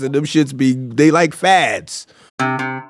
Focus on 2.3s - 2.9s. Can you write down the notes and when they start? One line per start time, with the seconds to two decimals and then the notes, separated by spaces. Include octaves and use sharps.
2.39 C3
2.59 C3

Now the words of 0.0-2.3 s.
and them shits be they like fads.